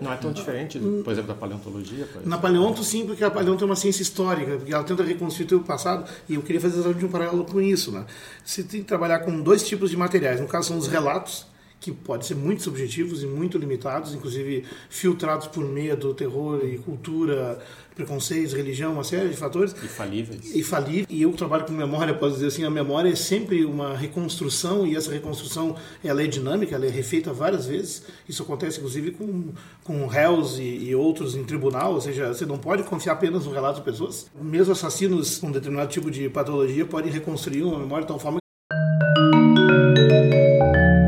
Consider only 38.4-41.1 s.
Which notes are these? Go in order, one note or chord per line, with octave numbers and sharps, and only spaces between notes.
D#3
D3
D#4
A#3
F#4
C#3
A4
D#5
C#5
D#2
F3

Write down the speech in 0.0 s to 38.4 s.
Não é tão diferente, uh, por exemplo, da paleontologia? Na paleonto, sim, porque a paleonto é uma ciência histórica, porque ela tenta reconstituir o passado, e eu queria fazer exatamente um paralelo com isso. Né? Você tem que trabalhar com dois tipos de materiais, no caso são os relatos, que podem ser muito subjetivos e muito limitados, inclusive filtrados por medo, terror e cultura preconceitos, religião, uma série de fatores. E falíveis. E falíveis. E eu trabalho com memória, posso dizer assim, a memória é sempre uma reconstrução e essa reconstrução ela é dinâmica, ela é refeita várias vezes. Isso acontece inclusive com, com réus e, e outros em tribunal, ou seja, você não pode confiar apenas no relato de pessoas. Mesmo assassinos com determinado tipo de patologia podem reconstruir uma memória de tal forma